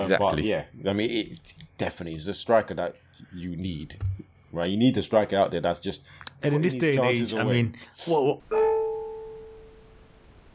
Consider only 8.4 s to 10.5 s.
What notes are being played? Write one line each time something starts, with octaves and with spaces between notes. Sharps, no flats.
A4 A#4 D#5 G#5 A5